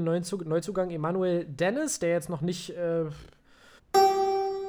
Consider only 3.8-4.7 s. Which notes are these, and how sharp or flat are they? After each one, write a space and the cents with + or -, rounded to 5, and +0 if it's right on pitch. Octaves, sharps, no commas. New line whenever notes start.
G4 -15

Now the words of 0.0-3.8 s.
Neuzug Neuzugang Emanuel Dennis, der jetzt noch nicht äh,